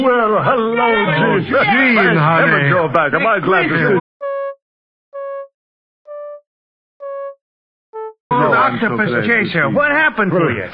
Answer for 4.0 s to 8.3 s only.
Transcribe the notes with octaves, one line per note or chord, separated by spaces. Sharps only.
C#5
C#5
D5
C#5
A4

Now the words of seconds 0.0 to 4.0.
Well, hello, Jean. Jean, Thanks honey. heaven you're back. Am I glad to see you?